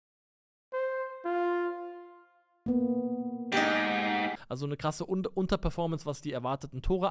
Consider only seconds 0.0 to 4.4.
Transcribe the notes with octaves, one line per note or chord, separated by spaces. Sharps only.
C5
F4
A#3 B3
G#2 D#4 G4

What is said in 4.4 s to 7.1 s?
Also eine krasse Un Unterperformance, was die erwarteten Tore